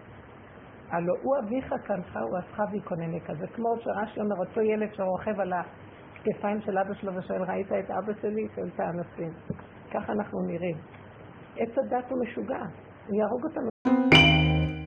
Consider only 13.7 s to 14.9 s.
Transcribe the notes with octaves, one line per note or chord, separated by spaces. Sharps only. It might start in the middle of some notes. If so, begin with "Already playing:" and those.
B3 C4
D#2 D#3 D7 F#7